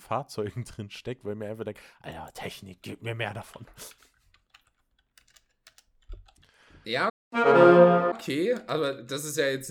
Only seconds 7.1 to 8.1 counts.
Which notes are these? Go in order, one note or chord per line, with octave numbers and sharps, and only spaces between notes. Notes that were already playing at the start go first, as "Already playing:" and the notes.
A#3
C#3
F3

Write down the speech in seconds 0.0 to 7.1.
Fahrzeugen drin steckt, weil mir einfach denkt, Alter, Technik, gib mir mehr davon. Ja,